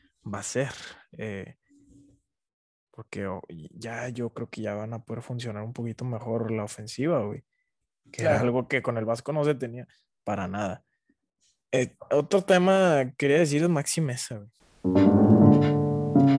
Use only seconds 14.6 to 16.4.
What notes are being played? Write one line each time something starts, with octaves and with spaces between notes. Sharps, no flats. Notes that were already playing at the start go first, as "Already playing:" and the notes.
F#2
G2
G#2
A2
A#2
G#2
D3
C#3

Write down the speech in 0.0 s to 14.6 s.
va a ser. eh, porque oh, ya yo creo que ya van a poder funcionar un poquito mejor la ofensiva, güey. Que era Claro. algo que con el Vasco no se tenía para nada. Eh, otro tema quería decir es Maxi Mesa, güey.